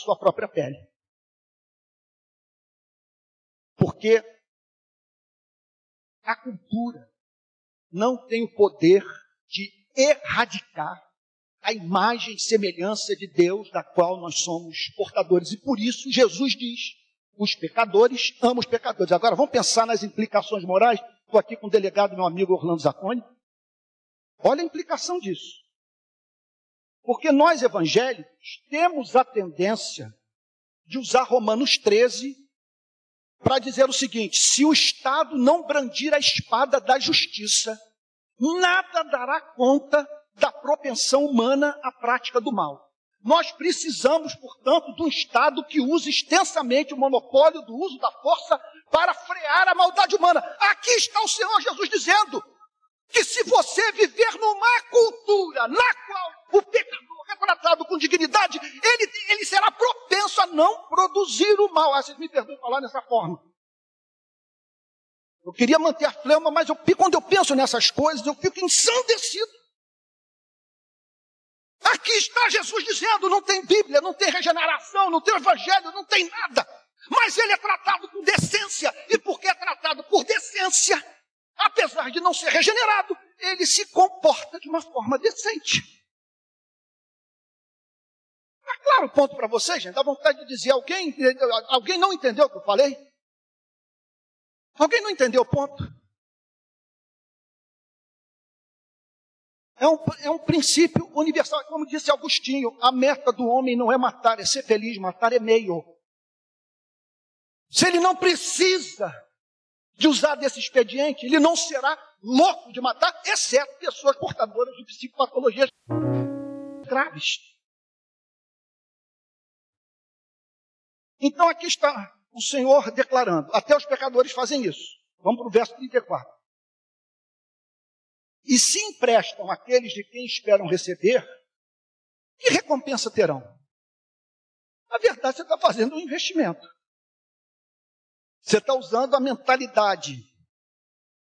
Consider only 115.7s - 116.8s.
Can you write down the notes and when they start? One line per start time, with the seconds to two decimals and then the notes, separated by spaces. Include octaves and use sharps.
115.89 A#2 D#4
116.01 B2 C#4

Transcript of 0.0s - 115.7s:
sua própria pele. Porque a cultura não tem o poder de erradicar a imagem e semelhança de Deus da qual nós somos portadores. E por isso Jesus diz: os pecadores amam os pecadores. Agora vamos pensar nas implicações morais. Estou aqui com o delegado, meu amigo Orlando Zacconi. Olha a implicação disso. Porque nós evangélicos temos a tendência de usar Romanos 13 para dizer o seguinte: se o Estado não brandir a espada da justiça, nada dará conta da propensão humana à prática do mal. Nós precisamos, portanto, de um Estado que use extensamente o monopólio do uso da força para frear a maldade humana. Aqui está o Senhor Jesus dizendo que se você viver numa cultura na qual o pecador é tratado com dignidade, ele, ele será propenso a não produzir o mal. Ah, vocês me perdoem falar dessa forma. Eu queria manter a flama, mas eu, quando eu penso nessas coisas, eu fico ensandecido. Aqui está Jesus dizendo: não tem Bíblia, não tem regeneração, não tem Evangelho, não tem nada. Mas ele é tratado com decência. E porque é tratado por decência, apesar de não ser regenerado, ele se comporta de uma forma decente. Está claro o ponto para vocês, gente? Dá vontade de dizer: alguém, alguém não entendeu o que eu falei? Alguém não entendeu o ponto? É um, é um princípio universal. Como disse Agostinho, a meta do homem não é matar, é ser feliz. Matar é meio. Se ele não precisa de usar desse expediente, ele não será louco de matar, exceto pessoas portadoras de psicopatologias